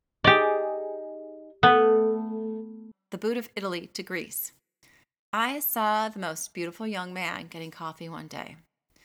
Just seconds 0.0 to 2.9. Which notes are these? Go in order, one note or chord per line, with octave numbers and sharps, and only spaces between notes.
D#4 G4 G#4 D5
A3 B3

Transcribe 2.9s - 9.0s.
the boot of Italy to Greece, I saw the most beautiful young man getting coffee one day.